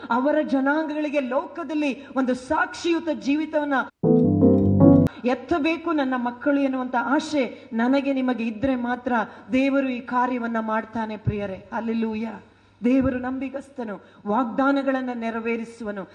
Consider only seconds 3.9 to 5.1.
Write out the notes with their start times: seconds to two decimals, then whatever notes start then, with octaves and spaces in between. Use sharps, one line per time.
4.03 E3 A3 B3
4.23 G2
4.41 G3 A#3 C4
4.61 G1
4.80 E3 B3 C#4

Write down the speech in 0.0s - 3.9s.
ಅವರ ಜನಾಂಗಗಳಿಗೆ ಲೋಕದಲ್ಲಿ ಒಂದು ಸಾಕ್ಷಿಯುತ ಜೀವಿತವನ್ನ